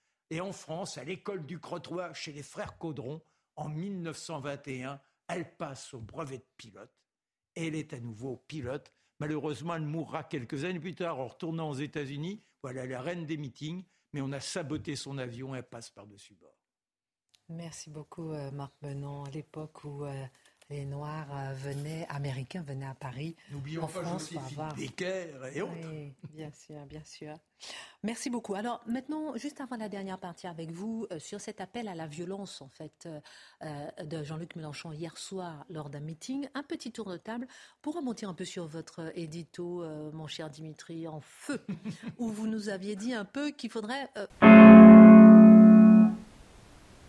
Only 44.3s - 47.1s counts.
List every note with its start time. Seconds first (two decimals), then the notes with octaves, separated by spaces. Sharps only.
44.42 F#3 A3 C#4 G#4 A4 C5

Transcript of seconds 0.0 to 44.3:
Et en France, à l'école du Crotoy, chez les frères Caudron, en 1921, elle passe au brevet de pilote. Et elle est à nouveau pilote. Malheureusement, elle mourra quelques années plus tard en retournant aux États-Unis. Voilà la reine des meetings mais on a saboté son avion et elle passe par-dessus bord. Merci beaucoup, euh, Marc Benon. À l'époque où euh, les Noirs euh, venaient, Américains venaient à Paris. N'oublions pas France, et autres. Oui, bien sûr, bien sûr. Merci beaucoup. Alors maintenant, juste avant la dernière partie avec vous, euh, sur cet appel à la violence en fait euh, de Jean-Luc Mélenchon hier soir lors d'un meeting, un petit tour de table pour remonter un peu sur votre édito, mon cher Dimitri, en feu, où vous nous aviez dit un peu qu'il faudrait